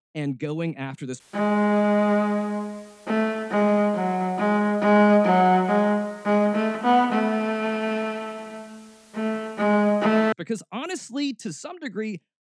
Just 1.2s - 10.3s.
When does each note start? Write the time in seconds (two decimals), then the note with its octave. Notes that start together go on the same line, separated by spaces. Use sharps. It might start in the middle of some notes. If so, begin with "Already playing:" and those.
1.34 G#3
3.07 A3
3.51 G#3
3.94 F#3
4.37 G#3
4.81 G#3
5.24 F#3
5.68 G#3
6.25 G#3
6.55 A3
6.83 B3
7.12 A3
9.15 A3
9.58 G#3
10.02 A3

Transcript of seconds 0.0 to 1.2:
and going after this?